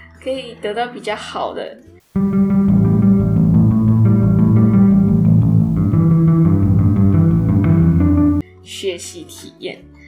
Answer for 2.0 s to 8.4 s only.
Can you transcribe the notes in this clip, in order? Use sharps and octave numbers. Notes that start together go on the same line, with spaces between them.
G3
G3
G3
A1
G3
G3
A1
A1
A2
A2
A2
G3
A1
A2
G3
G3
A1
A1
A1
A1
A1
G2
E3
E3
E3
G2
A1
G2
G2
E3
A1
G2
E3
F2
D4
D4